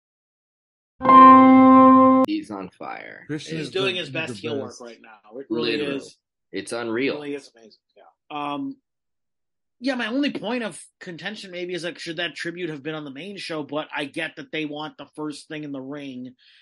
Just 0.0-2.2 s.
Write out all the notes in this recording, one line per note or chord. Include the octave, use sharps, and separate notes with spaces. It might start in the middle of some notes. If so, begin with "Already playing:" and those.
C4 C5 C6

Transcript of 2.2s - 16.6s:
He's on fire. Christian He's is doing the- his best the heel work right now. It really Literally. is. It's It unreal. really is amazing. Yeah. Um. Yeah, my only point of contention maybe is like, should that tribute have been on the main show? But I get that they want the first thing in the ring